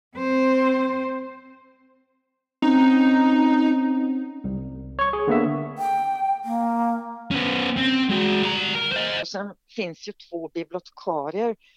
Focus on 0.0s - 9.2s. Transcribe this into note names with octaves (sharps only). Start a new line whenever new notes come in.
C4 C5
C4 C#4 D#4 A#5
C2
C#5 C#6
G#4
D3 A#3 B3 E5
G5
A#3
B3 C#4
C4
G#3 F#4
G3 A#5
A#4
C5 D#5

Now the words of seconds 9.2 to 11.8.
Sen finns ju två bibliotekarier